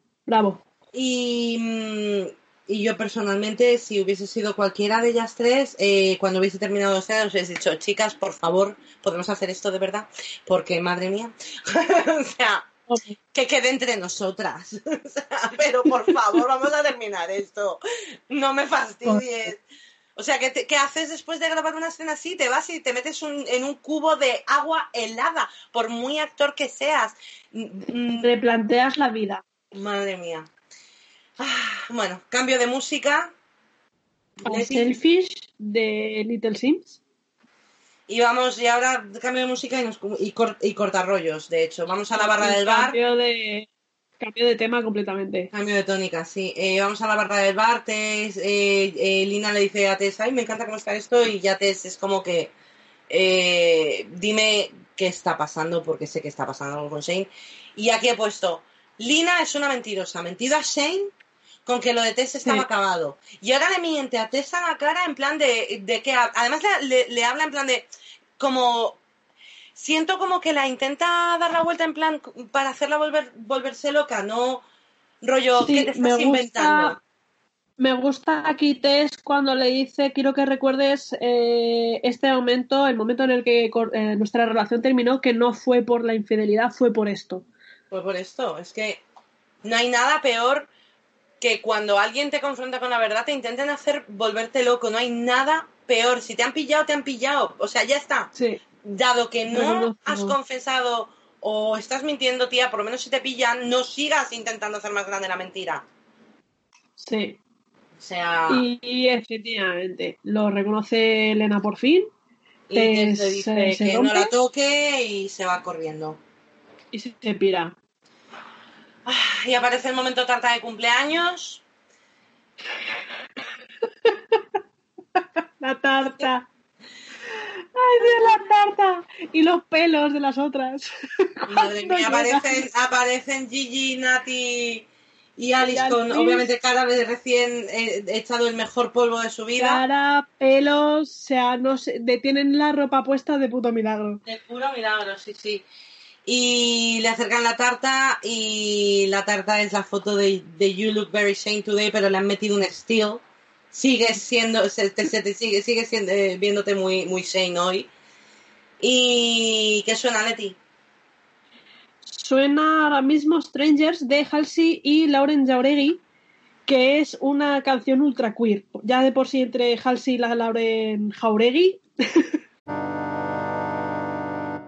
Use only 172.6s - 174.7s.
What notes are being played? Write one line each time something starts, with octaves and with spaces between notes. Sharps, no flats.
G2 B2 D3 D4 D#4